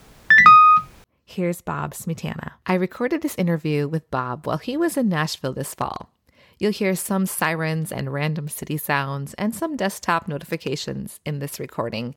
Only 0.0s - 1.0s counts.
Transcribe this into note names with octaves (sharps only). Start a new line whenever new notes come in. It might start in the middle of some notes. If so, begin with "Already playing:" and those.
A6
B6
D#6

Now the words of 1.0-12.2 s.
Here's Bob Smietana. I recorded this interview with Bob while he was in Nashville this fall. You'll hear some sirens and random city sounds and some desktop notifications in this recording,